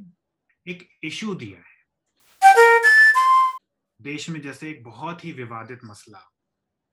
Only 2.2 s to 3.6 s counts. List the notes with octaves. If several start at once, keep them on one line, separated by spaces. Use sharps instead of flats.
G5
A#4
A6
C6